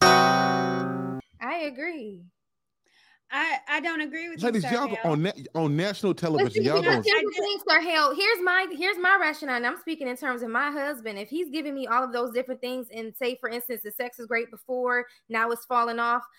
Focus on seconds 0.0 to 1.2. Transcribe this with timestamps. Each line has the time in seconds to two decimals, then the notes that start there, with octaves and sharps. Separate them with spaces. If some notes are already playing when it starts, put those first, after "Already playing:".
0.02 C3 F#3 C4 F#4 B4 D#6 G6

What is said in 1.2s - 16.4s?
I agree. I, I don't agree with you. Ladies, you. y'all go on na- on national television. see, Y'all here's going the thing, Sir Hale. Here's my here's my rationale. And I'm speaking in terms of my husband. If he's giving me all of those different things, and say for instance, the sex is great before, now it's falling off.